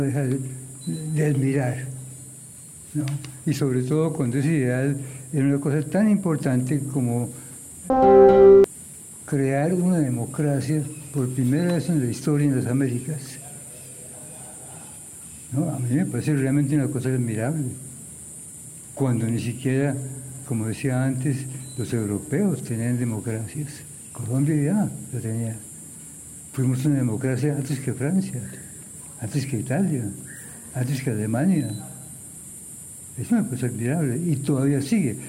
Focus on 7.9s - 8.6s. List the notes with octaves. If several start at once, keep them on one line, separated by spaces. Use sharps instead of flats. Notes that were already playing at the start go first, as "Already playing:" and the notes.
Already playing: C4
G3
G3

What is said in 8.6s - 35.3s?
crear una democracia por primera vez en la historia en las Américas. ¿No? A mí me parece realmente una cosa admirable, cuando ni siquiera, como decía antes, los europeos tenían democracias. Colombia ya lo tenía. Fuimos una democracia antes que Francia, antes que Italia, antes que Alemania. Es una cosa admirable y todavía sigue,